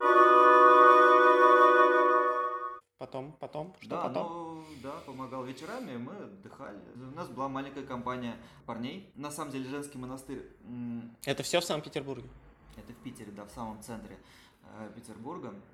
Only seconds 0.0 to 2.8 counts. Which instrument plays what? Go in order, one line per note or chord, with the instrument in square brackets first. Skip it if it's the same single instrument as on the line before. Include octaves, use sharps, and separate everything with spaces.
[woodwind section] D4 F4 F#4 B4 D#5 C#6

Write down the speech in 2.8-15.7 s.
потом, потом, что да, потом? ну, да, помогал вечерами, мы отдыхали. У нас была маленькая компания парней. На самом деле женский монастырь, Это все в Санкт-Петербурге? это в Питере, да, в самом центре э, Петербурга.